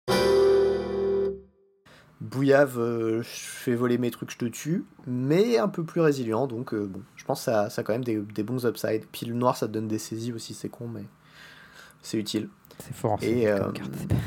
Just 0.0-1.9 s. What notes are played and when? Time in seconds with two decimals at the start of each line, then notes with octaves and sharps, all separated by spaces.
0.08 D2 A#2 G3 D4 B4 G5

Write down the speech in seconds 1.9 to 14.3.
bouillave, euh, je fais voler mes trucs, je te tue, mais un peu plus résilient, donc euh, bon, je pense que ça, ça a quand même des, des bons upsides. Puis le noir, ça te donne des saisies aussi, c'est con, mais c'est utile. C'est fort. C'est pas-